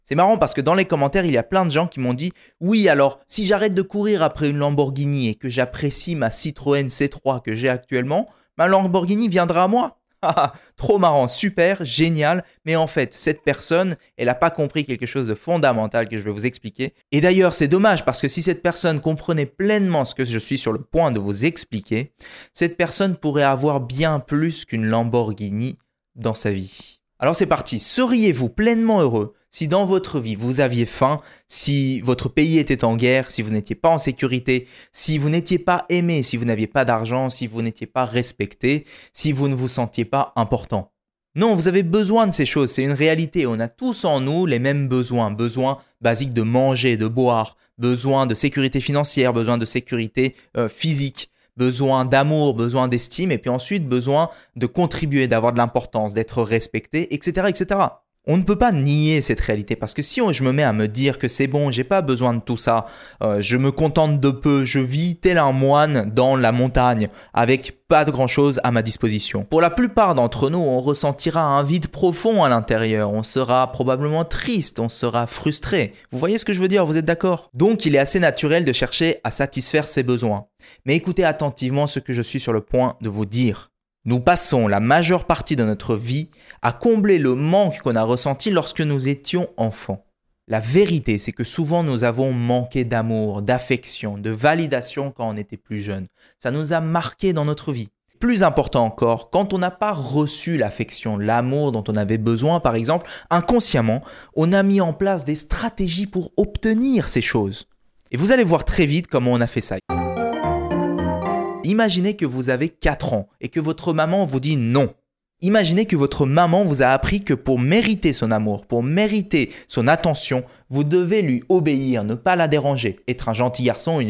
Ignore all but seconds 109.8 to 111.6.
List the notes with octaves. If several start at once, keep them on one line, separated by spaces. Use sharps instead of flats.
F2 G4
A#3
D#4
D#2 F4
F3 D4
F2 D#4
G4
G3 F4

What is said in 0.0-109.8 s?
C'est marrant parce que dans les commentaires, il y a plein de gens qui m'ont dit oui alors si j'arrête de courir après une Lamborghini et que j'apprécie ma Citroën C3 que j'ai actuellement, ma Lamborghini viendra à moi. Trop marrant, super, génial, mais en fait, cette personne, elle n'a pas compris quelque chose de fondamental que je vais vous expliquer. Et d'ailleurs, c'est dommage parce que si cette personne comprenait pleinement ce que je suis sur le point de vous expliquer, cette personne pourrait avoir bien plus qu'une Lamborghini dans sa vie. Alors c'est parti, seriez-vous pleinement heureux si dans votre vie vous aviez faim, si votre pays était en guerre, si vous n'étiez pas en sécurité, si vous n'étiez pas aimé, si vous n'aviez pas d'argent, si vous n'étiez pas respecté, si vous ne vous sentiez pas important? Non, vous avez besoin de ces choses, c'est une réalité. On a tous en nous les mêmes besoins. Besoin basiques de manger, de boire, besoin de sécurité financière, besoin de sécurité euh, physique, besoin d'amour, besoin d'estime, et puis ensuite besoin de contribuer, d'avoir de l'importance, d'être respecté, etc., etc. On ne peut pas nier cette réalité parce que si je me mets à me dire que c'est bon, j'ai pas besoin de tout ça, euh, je me contente de peu, je vis tel un moine dans la montagne avec pas de grand chose à ma disposition. Pour la plupart d'entre nous, on ressentira un vide profond à l'intérieur, on sera probablement triste, on sera frustré. Vous voyez ce que je veux dire, vous êtes d'accord? Donc il est assez naturel de chercher à satisfaire ses besoins. Mais écoutez attentivement ce que je suis sur le point de vous dire. Nous passons la majeure partie de notre vie à combler le manque qu'on a ressenti lorsque nous étions enfants. La vérité, c'est que souvent nous avons manqué d'amour, d'affection, de validation quand on était plus jeune. Ça nous a marqué dans notre vie. Plus important encore, quand on n'a pas reçu l'affection, l'amour dont on avait besoin, par exemple, inconsciemment, on a mis en place des stratégies pour obtenir ces choses. Et vous allez voir très vite comment on a fait ça.